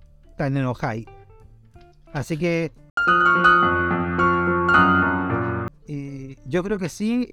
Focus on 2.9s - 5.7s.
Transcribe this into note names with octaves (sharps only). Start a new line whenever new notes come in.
F6
F3 D#6 F#6
F#6
C#6 F6
F3
D#6 F#6
F2
F2
F3 C#6 F6
F3
F6
F#2 D#6 F#6
F#2
A#2